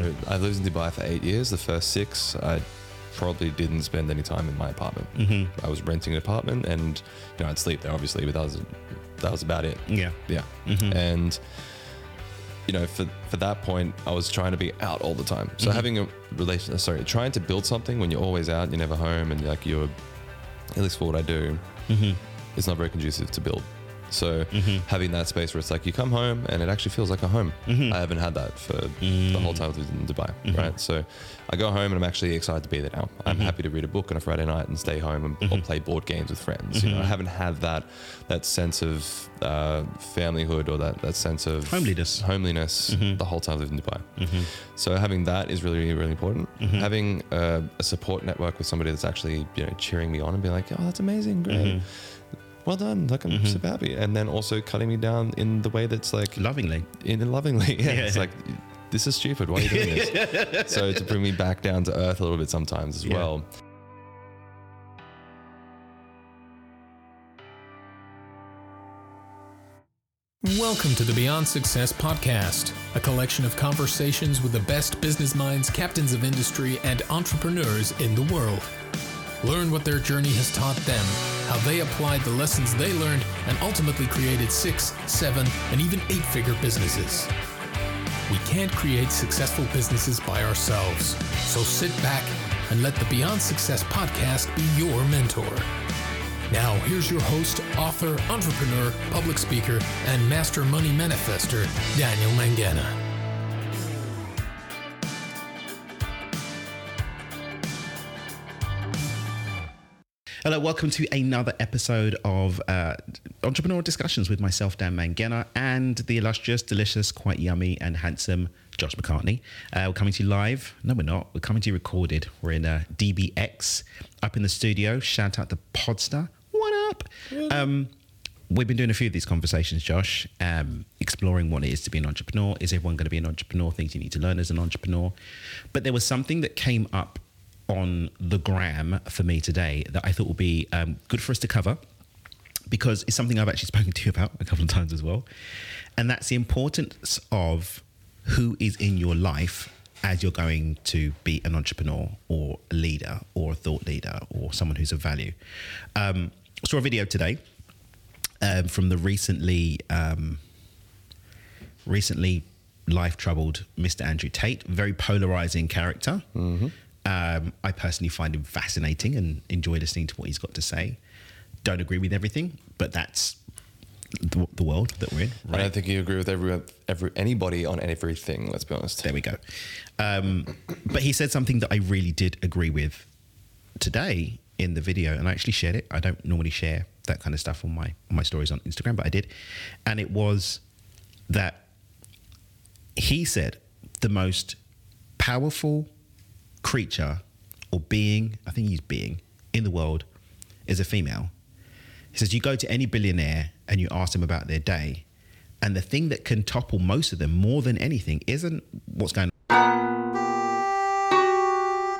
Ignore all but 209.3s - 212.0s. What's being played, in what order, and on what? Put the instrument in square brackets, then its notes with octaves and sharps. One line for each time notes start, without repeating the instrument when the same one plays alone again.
[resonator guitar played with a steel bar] A#2 B3 F#5
[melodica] G4
[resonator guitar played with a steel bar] F#4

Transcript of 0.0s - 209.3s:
know, I lived in Dubai for eight years. The first six, I probably didn't spend any time in my apartment. Mm-hmm. I was renting an apartment, and you know, I'd sleep there, obviously, but that was that was about it. Yeah. Yeah. And you know, for for that point, I was trying to be out all the time. So having a relation, sorry, trying to build something when you're always out, you're never home, and like you're, at least for what I do, it's not very conducive to build. So mm-hmm. having that space where it's like you come home and it actually feels like a home. Mm-hmm. I haven't had that for the mm-hmm. whole time I was in Dubai, right? So I go home and I'm actually excited to be there now. I'm happy to read a book on a Friday night and stay home and or play board games with friends. You know, I haven't had that that sense of uh, familyhood or that that sense of Homeliness. homeliness the whole time I've lived in Dubai. So having that is really, really, really important. Having uh, a support network with somebody that's actually you know cheering me on and being like, oh, that's amazing, great. Well done, like I'm super mm-hmm. happy, and then also cutting me down in the way that's like Lovingly. in lovingly. Yeah, Yeah. it's like this is stupid. Why are you doing this? so to bring me back down to earth a little bit sometimes as Yeah. well. Welcome to the Beyond Success podcast, a collection of conversations with the best business minds, captains of industry, and entrepreneurs in the world. Learn what their journey has taught them, how they applied the lessons they learned, and ultimately created six, seven, and even eight figure businesses. We can't create successful businesses by ourselves, so sit back and let the Beyond Success podcast be your mentor. Now, here's your host, author, entrepreneur, public speaker, and master money manifester, Daniel Mangena. Hello, welcome to another episode of uh, Entrepreneurial Discussions with myself, Dan Mangena, and the illustrious, delicious, quite yummy, and handsome Josh McCartney. Uh, we're coming to you live. No, we're not. We're coming to you recorded. We're in uh, DBX up in the studio. Shout out to Podster. What up? Um, we've been doing a few of these conversations, Josh, um, exploring what it is to be an entrepreneur. Is everyone going to be an entrepreneur? Things you need to learn as an entrepreneur. But there was something that came up on the gram for me today that I thought would be um, good for us to cover because it's something I've actually spoken to you about a couple of times as well. And that's the importance of who is in your life as you're going to be an entrepreneur or a leader or a thought leader or someone who's of value. Um, saw a video today um, from the recently um, recently life troubled Mr. Andrew Tate, very polarizing character. Um, I personally find him fascinating and enjoy listening to what he's got to say. Don't agree with everything, but that's the, the world that we're in. I don't think you agree with every, every anybody on everything. Let's be honest. There we go. Um, but he said something that I really did agree with today in the video, and I actually shared it. I don't normally share that kind of stuff on my on my stories on Instagram, but I did, and it was that he said the most powerful creature or being, I think he's being in the world, is a female. He says you go to any billionaire and you ask them about their day, and the thing that can topple most of them more than anything isn't what's going